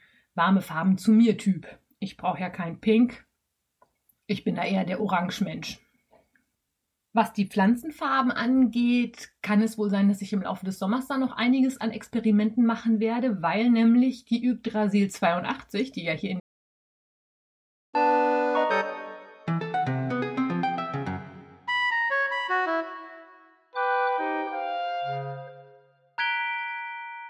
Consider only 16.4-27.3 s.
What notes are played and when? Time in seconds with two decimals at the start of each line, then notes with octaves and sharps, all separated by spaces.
17.95 B3 D4 B4 A5
18.55 D#5 A#5 C#6
18.70 G3 A4 C#5 D#6 G6 C#7
19.48 E3
19.61 A4
19.74 F#5
19.86 C3
20.10 B3
20.22 G#4
20.37 C4
20.50 F3
20.63 G5
20.78 E5
20.94 C#3
21.06 F#2
21.68 B5
21.91 A#5
22.10 C#5
22.31 B5
22.49 F#4
22.66 E4
23.75 B4 G5 D6 F#6
24.19 D#4 G4 C5
24.53 C5 F5
25.03 C#3
26.18 A#5 F#6 G#6 B6 D7 G7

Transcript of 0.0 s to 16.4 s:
warme Farben zu mir Typ. Ich brauche ja kein Pink. Ich bin da eher der Orange-Mensch. Was die Pflanzenfarben angeht, kann es wohl sein, dass ich im Laufe des Sommers da noch einiges an Experimenten machen werde, weil nämlich die Yggdrasil 82, die ja hier in